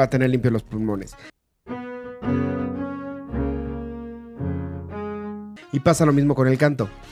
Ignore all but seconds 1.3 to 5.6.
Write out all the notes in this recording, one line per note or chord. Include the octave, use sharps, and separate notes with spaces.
B3
F#2 C#3 B3
C#4
C#2 C#3 A#3
F2 C#3
G#3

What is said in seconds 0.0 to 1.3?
a tener limpios los pulmones.